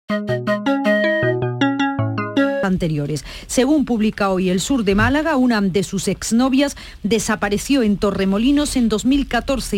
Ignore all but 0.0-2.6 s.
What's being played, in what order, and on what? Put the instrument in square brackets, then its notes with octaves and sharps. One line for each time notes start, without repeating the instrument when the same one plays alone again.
[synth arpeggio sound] G#3 [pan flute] D#5
[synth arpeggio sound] B2 [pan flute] D#5
[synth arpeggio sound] G#3 [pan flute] D#5
[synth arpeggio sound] C#4 [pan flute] C#5
[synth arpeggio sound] G#3 [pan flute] D#5
[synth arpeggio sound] E4
B2
B2
C#4
C#4
A2
G#3
[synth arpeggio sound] C#4 [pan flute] C#5